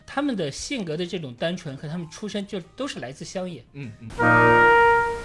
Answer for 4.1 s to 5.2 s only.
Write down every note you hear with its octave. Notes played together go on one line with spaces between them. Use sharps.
A#2 F3 A#3 D#4 A#4